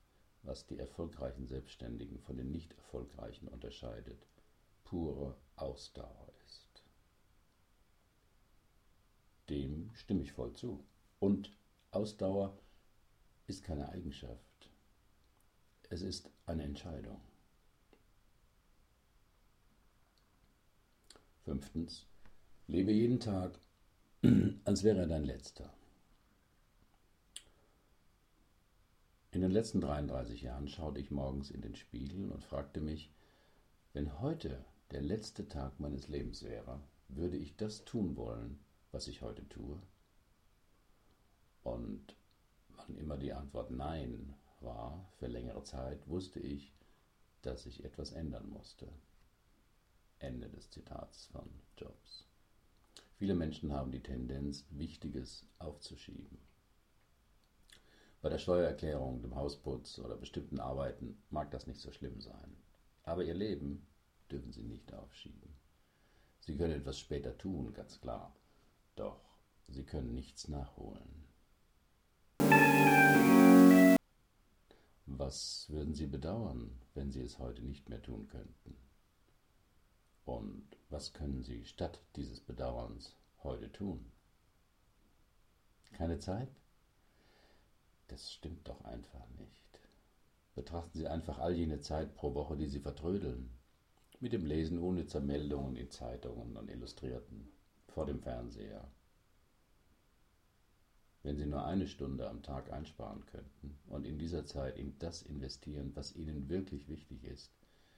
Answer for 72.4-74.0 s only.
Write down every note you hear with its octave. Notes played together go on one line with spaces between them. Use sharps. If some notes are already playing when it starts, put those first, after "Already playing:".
Already playing: D3 G3 A#3 C#4
A5
G#5
G5
F#3 A#3 C#4
E5